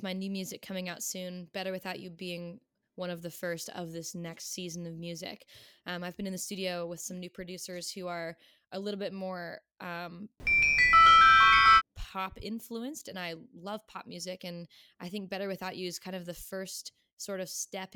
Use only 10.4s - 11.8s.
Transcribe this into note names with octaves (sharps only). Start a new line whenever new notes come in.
D7
D#7
B6
E6
F6
G6
C#6
C#7
E6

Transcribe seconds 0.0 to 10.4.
my new music coming out soon. Better Without You being one of the first of this next season of music. Um, I've been in the studio with some new producers who are a little bit more um,